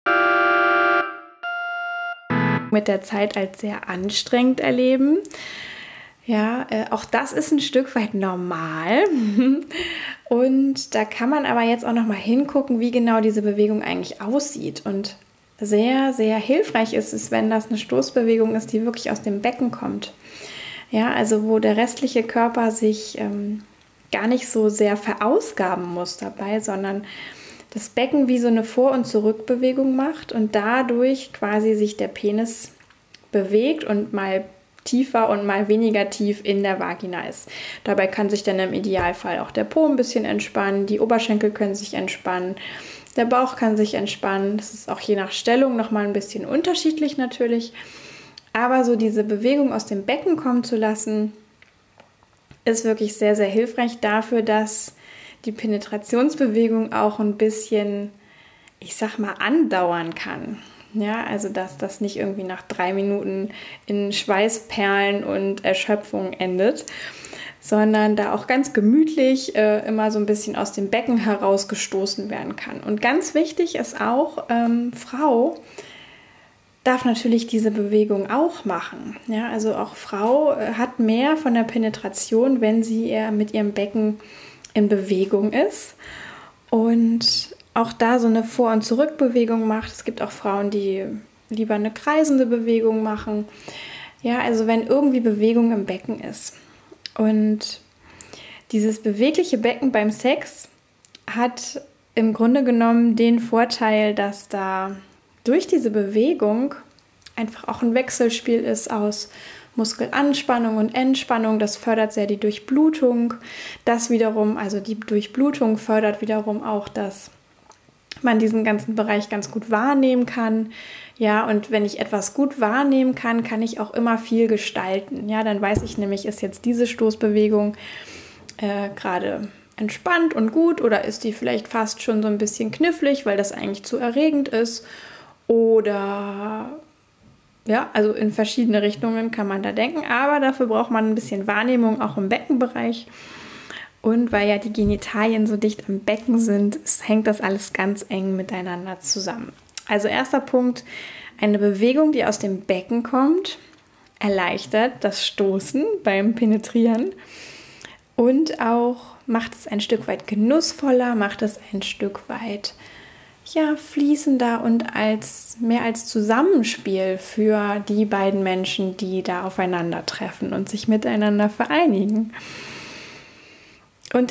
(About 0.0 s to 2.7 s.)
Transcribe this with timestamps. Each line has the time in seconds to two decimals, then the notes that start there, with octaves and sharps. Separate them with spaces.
0.06 E4 F4 G4 D5 F5
1.43 F5
2.30 B2 E3 G#3 A3 B3